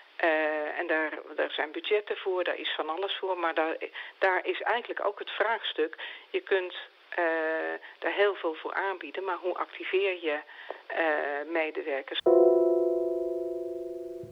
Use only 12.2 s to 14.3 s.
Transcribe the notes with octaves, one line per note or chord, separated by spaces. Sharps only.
F4 F#4 B4 C5 E5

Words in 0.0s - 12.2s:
Uh, en daar, daar zijn budgetten voor, daar is van alles voor. Maar daar, daar is eigenlijk ook het vraagstuk. Je kunt uh, daar heel veel voor aanbieden, maar hoe activeer je uh, medewerkers?